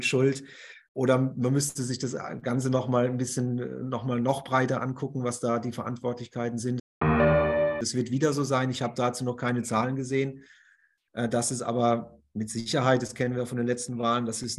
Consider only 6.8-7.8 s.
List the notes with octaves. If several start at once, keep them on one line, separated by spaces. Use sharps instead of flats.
D#2
D5